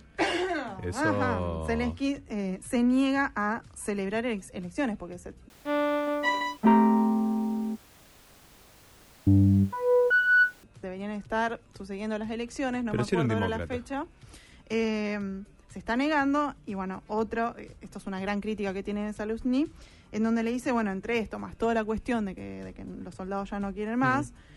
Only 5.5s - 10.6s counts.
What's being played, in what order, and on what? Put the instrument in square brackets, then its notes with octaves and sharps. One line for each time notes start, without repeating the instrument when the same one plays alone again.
[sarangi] D4
B5
[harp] A3 C4 G4 A#5
[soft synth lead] G2
B4
F#6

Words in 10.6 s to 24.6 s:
deberían estar sucediendo las elecciones, no Pero me si acuerdo ahora la fecha. Eh, se está negando y bueno, otro, eh, esto es una gran crítica que tiene Saluzny, en donde le dice, bueno, entre esto más toda la cuestión de que, de que los soldados ya no quieren más,